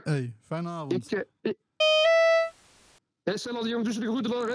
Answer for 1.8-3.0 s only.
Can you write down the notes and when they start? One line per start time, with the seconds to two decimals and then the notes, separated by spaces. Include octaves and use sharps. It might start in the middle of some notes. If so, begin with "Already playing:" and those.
Already playing: D#5
2.05 E5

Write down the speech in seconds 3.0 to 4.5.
eh, stel al die jongen tussen de groeten door, hè?